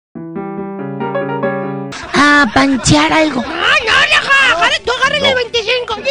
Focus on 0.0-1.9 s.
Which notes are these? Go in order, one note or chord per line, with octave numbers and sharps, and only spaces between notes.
E3
G3
G3
C#3
G3 A#4
C#5
C#3
A#4
G3 C#5
C#3